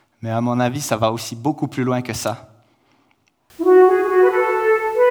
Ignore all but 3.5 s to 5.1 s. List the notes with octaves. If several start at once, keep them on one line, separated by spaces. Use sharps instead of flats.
E4
F#4
G#4
G#4
F#4
B4
A4
B4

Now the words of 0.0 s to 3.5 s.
Mais à mon avis, ça va aussi beaucoup plus loin que ça.